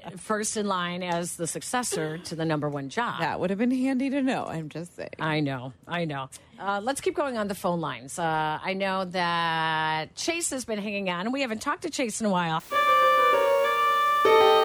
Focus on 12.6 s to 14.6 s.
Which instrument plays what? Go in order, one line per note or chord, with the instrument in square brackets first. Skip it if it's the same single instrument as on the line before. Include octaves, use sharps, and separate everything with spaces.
[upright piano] C#5 [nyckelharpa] D5
[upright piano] C5
C5
B4
[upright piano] A#4 [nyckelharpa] C#5
[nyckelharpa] D5
[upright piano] A4 [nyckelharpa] D#5
[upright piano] G4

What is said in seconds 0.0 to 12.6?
first in line as the successor to the number one job. That would have been handy to know. I'm just saying. I know, I know. Uh, let's keep going on the phone lines. Uh, I know that Chase has been hanging on, and we haven't talked to Chase in a while.